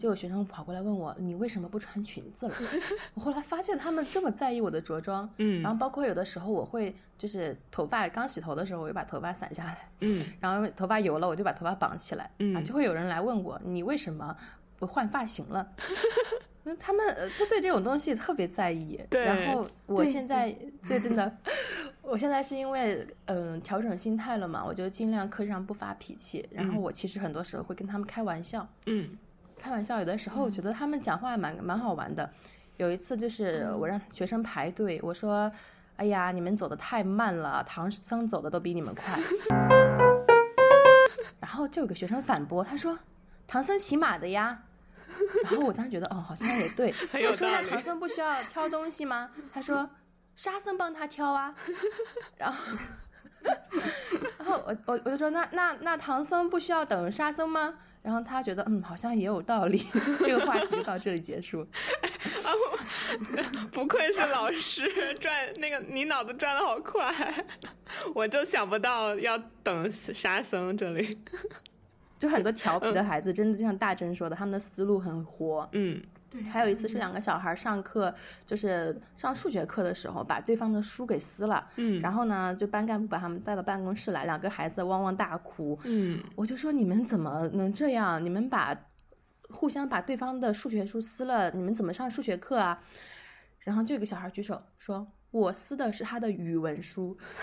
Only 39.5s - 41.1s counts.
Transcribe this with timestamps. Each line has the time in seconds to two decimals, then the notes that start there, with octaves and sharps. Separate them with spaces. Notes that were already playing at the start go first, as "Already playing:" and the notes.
Already playing: C2 C3 G#3
39.70 C5
39.99 B4
40.29 A#4
40.58 C5
40.71 C#5
40.85 C5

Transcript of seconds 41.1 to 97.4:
然后就有个学生反驳，他说：“唐僧骑马的呀。”然后我当时觉得，哦，好像也对。有我说：“那唐僧不需要挑东西吗？”他说：“沙僧帮他挑啊。”然后。然后我我我就说那那那唐僧不需要等沙僧吗？然后他觉得嗯好像也有道理，这个话题就到这里结束。不愧是老师，转那个你脑子转的好快，我就想不到要等沙僧这里。就很多调皮的孩子，真的就像大珍说的，他们的思路很活。嗯对，还有一次是两个小孩上课，就是上数学课的时候，把对方的书给撕了。嗯然后呢，就班干部把他们带到办公室来，两个孩子汪汪大哭。嗯我就说你们怎么能这样？你们把互相把对方的数学书撕了，你们怎么上数学课啊？然后就有个小孩举手说：“我撕的是他的语文书。”